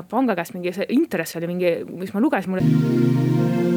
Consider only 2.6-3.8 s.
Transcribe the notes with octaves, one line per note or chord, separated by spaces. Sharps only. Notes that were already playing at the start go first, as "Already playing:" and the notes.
Already playing: C3 D#3 A#3 F4 A#4
F3 A#3 F4 C5